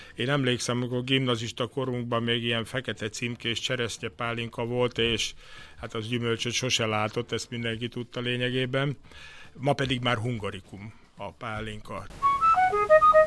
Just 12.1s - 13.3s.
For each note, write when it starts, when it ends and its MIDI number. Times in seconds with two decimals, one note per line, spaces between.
12.23 12.36 85
12.40 12.54 88
12.56 12.71 78
12.71 12.83 68
12.89 12.96 75
13.01 13.10 87
13.13 13.20 75